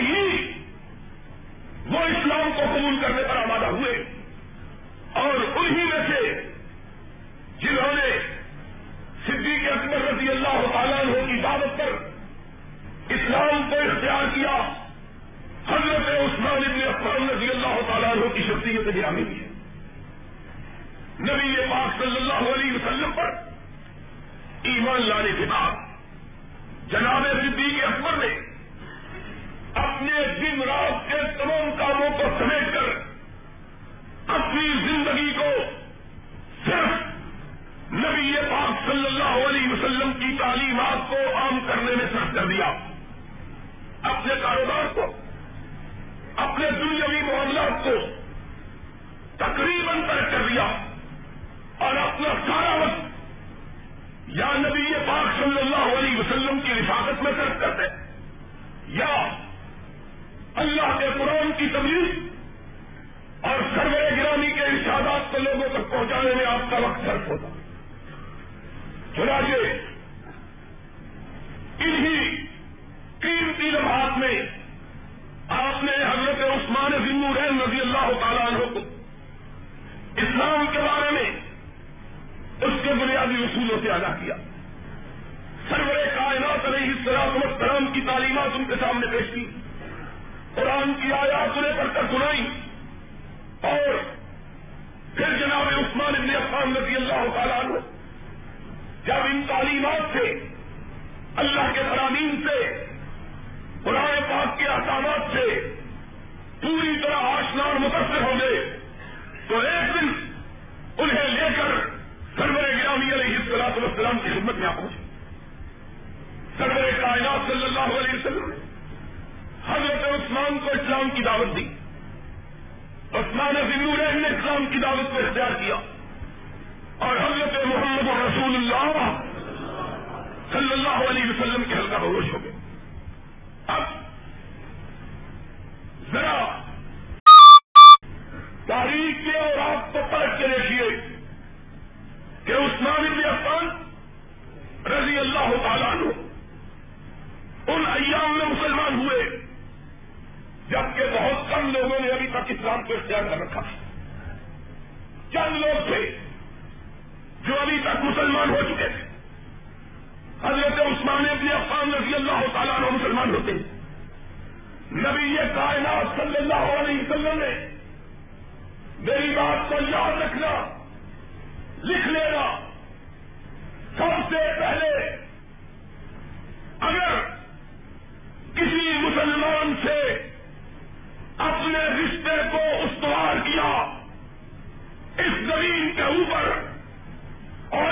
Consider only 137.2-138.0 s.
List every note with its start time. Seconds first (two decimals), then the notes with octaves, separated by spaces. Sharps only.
137.27 D#6
137.39 D6
137.76 D6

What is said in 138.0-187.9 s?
تاریخ کے اور آپ کو پلٹ کے دیکھیے کہ عثمان بن عفان رضی اللہ تعالیٰ عنہ ان ایام میں مسلمان ہوئے، جبکہ بہت کم لوگوں نے ابھی تک اسلام کو اختیار کر رکھا۔ چند لوگ تھے۔ جو ابھی تک مسلمان ہو چکے تھے۔ حضرت عثمان ابن عفان رضی اللہ تعالیٰ عنہ مسلمان ہوتے ہیں۔ نبی یہ کائنات صلی اللہ علیہ وسلم نے میری بات کو یاد رکھنا، لکھ لینا۔ سب سے پہلے اگر کسی مسلمان سے اپنے رشتے کو استوار کیا، اس زمین کے اوپر اور